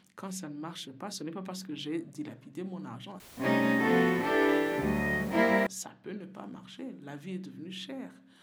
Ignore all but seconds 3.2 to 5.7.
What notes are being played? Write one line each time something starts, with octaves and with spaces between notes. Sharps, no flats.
C3 G3 A3 C#4 D#4
F3 B3 F#4 A4
E3 D4 G4 A4
D2 F#3 G3 D#5
G3 A#3 C4 E4 A#4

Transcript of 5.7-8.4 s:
Ça peut ne pas marcher. La vie est devenue chère.